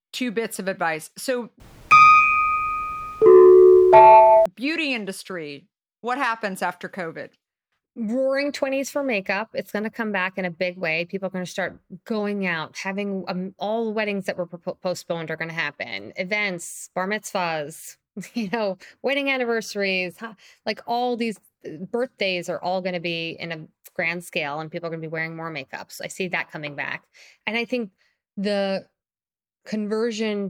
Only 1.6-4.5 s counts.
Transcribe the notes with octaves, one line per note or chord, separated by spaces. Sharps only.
D#6 D7 D#7
F#4 A4
E5 A5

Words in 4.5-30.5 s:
beauty industry what happens after covid? Roaring 20s for makeup. It's going to come back in a big way. People are going to start going out having um, all weddings that were postponed are going to happen. Events bar mitzvahs you know wedding anniversaries like all these birthdays are all going to be in a grand scale and people are going to be wearing more makeup. So I see that coming back. And I think the conversion